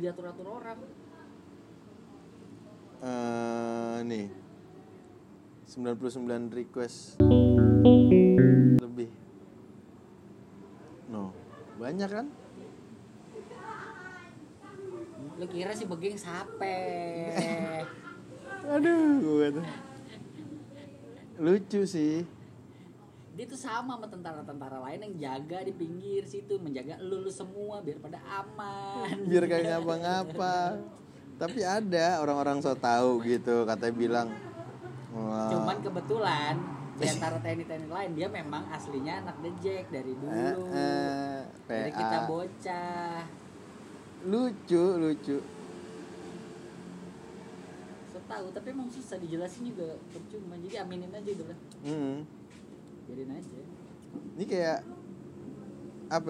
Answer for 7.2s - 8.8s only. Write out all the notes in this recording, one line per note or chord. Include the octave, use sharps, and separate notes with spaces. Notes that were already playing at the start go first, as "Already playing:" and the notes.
Already playing: E2 A2 D4 F#4
B3
A2
B3
F#3
C3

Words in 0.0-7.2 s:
diatur atur orang. Eh nih. 99 request